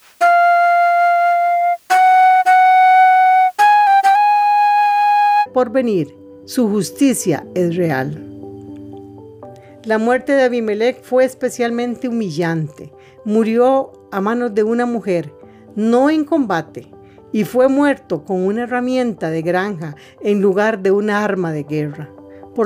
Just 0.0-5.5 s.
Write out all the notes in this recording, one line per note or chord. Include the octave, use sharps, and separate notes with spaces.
F5
F#5
F#5
G#5
G5
G5
G#5